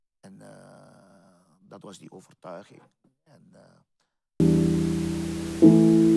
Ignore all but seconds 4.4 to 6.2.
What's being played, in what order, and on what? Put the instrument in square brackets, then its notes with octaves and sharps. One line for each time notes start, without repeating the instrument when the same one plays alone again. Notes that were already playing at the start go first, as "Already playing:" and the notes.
Already playing: [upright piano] E2 E3 G3 D4 G4
E3 A3 E4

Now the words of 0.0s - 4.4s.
En dat was die overtuiging. En